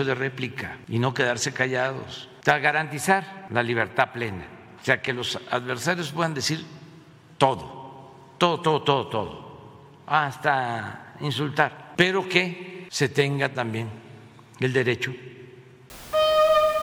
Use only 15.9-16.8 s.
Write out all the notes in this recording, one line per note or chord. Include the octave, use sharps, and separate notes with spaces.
D#5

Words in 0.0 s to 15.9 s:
de réplica y no quedarse callados. Garantizar la libertad plena. O sea, que los adversarios puedan decir todo, todo, todo, todo, todo, hasta insultar, pero que se tenga también el derecho